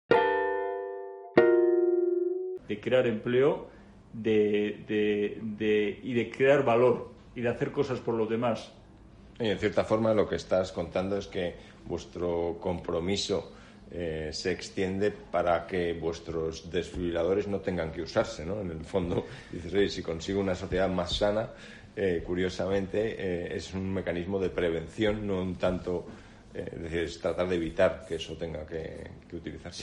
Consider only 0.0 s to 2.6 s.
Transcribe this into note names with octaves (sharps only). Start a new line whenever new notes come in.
G4 A#4 B4 F5 A5
F4 F#4 A#4 D#5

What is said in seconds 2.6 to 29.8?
de crear empleo de, de, y de crear valor y de hacer cosas por los demás. Y en cierta forma lo que estás contando es que vuestro compromiso eh, se extiende para que vuestros desfibriladores no tengan que usarse, ¿no? En el fondo, dices, oye, si consigo una sociedad más sana, eh, curiosamente, eh, es un mecanismo de prevención, no un tanto... decir, es tratar de evitar que eso tenga que, utilizarse.